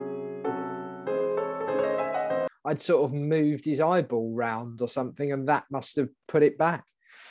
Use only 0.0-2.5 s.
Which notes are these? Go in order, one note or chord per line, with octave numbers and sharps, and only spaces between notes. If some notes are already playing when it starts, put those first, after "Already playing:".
Already playing: C3 F#3 C#4 G#4
C3 F#3 C#4 F#4 A4
E3 G#3 C4 G#4 C5
A4 C#5
A4
D#3 A3 C#4 G#4 C5
C#5
C5 D#5
E5 G#5
D#5 F#5
E3 C4 C5 D#5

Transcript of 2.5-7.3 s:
I'd sort of moved his eyeball round or something, and that must have put it back.